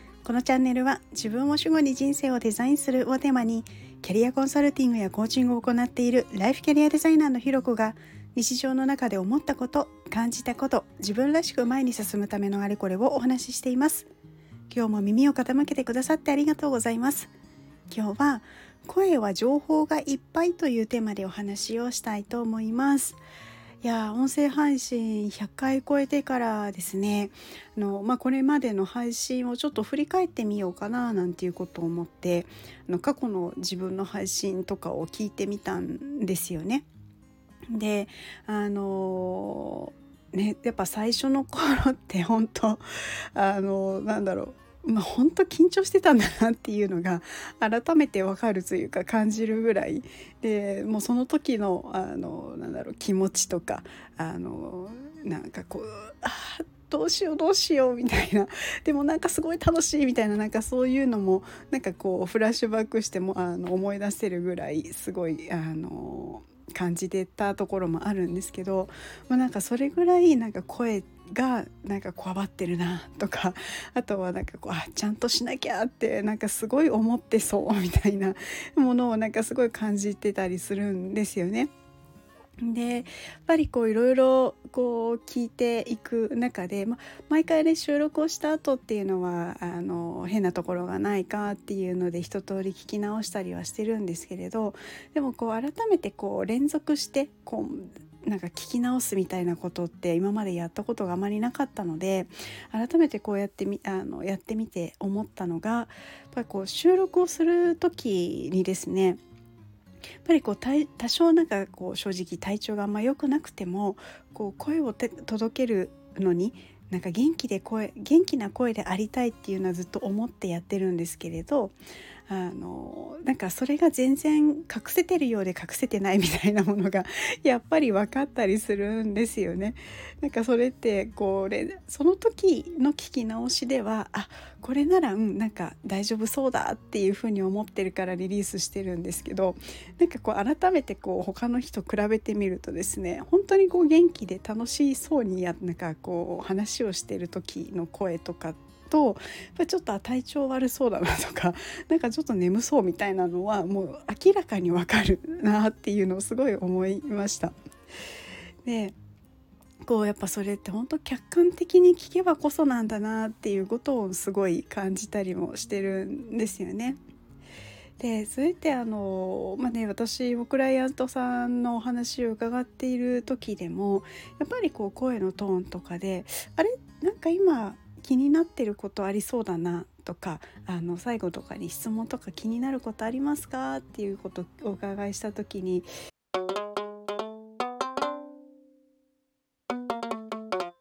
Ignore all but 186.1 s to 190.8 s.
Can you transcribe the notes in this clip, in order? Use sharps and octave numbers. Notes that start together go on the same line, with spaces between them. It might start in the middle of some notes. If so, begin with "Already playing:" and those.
F#3
G3
G#3
G#3
G#3
A3
B3
C4
C#4
C4 D4
B3
A#3
A#3
A3
A3
F#3
F3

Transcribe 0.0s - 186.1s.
このチャンネルは自分を主語に人生をデザインするをテーマにキャリアコンサルティングやコーチングを行っているライフキャリアデザイナーのひろこが日常の中で思ったこと感じたこと自分らしく前に進むためのあれこれをお話ししています。今日も耳を傾けてくださってありがとうございます。今日は声は情報がいっぱいというテーマでお話をしたいと思います。いや音声配信100回超えてからですね あの、まあ、これまでの配信をちょっと振り返ってみようかななんていうことを思ってあの過去の自分の配信とかを聞いてみたんですよね。であのねやっぱ最初の頃って本当あのなんだろうまあ、本当緊張してたんだなっていうのが改めてわかるというか感じるぐらいでもうその時のあのなんだろう気持ちとかあのなんかこうあどうしようどうしようみたいな。でもなんかすごい楽しいみたいななんかそういうのもなんかこうフラッシュバックしてもあの思い出せるぐらいすごいあの感じてたところもあるんですけど、まあ、なんかそれぐらいなんか声がなんかこわばってるなとかあとはなんかこうあちゃんとしなきゃってなんかすごい思ってそうみたいなものをなんかすごい感じてたりするんですよね。でやっぱりこういろいろこう聞いていく中で、ま、毎回ね収録をした後っていうのはあの変なところがないかっていうので一通り聞き直したりはしてるんですけれどでもこう改めてこう連続してこうなんか聞き直すみたいなことって今までやったことがあまりなかったので改めてこうやってみあのやってみて思ったのがやっぱりこう収録をする時にですねやっぱりこう多少なんかこう正直体調があんま良くなくてもこう声を届けるのになんか元気で声元気な声でありたいっていうのはずっと思ってやってるんですけれどあのなんかそれが全然隠せてるようで隠せてないみたいなものがやっぱり分かったりするんですよね。なんかそれってこれその時の聞き直しではあこれならうんなんか大丈夫そうだっていうふうに思ってるからリリースしてるんですけどなんかこう改めてこう他の人比べてみるとですね本当にこう元気で楽しそうにやなんかこう話をしてる時の声とかとやっぱちょっと体調悪そうだなとかなんかちょっと眠そうみたいなのはもう明らかにわかるなっていうのをすごい思いました。でこうやっぱそれって本当客観的に聞けばこそなんだなっていうことをすごい感じたりもしてるんですよね。でそれってあのまあね私もクライアントさんのお話を伺っている時でもやっぱりこう声のトーンとかであれ？なんか今気になってることありそうだなとかあの最後とかに質問とか気になることありますかっていうことをお伺いした時に